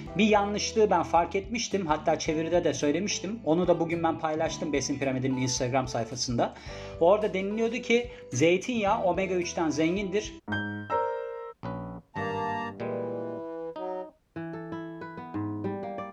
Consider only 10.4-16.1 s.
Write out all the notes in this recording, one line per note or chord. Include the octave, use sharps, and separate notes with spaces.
G#2 G6
A#4 C5 D5 A#5 E6
A#1 C#4 B4
G#1 G2 A#3 A5 A#5
A#2 E3 G3 G#3
F#3 D#4
E3
A4
E4
B4
B3
G#2
G3
A#3
D5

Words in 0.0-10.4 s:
bir yanlışlığı ben fark etmiştim. Hatta çeviride de söylemiştim. Onu da bugün ben paylaştım Besin Piramidi'nin Instagram sayfasında. Orada deniliyordu ki zeytinyağı omega 3'ten zengindir.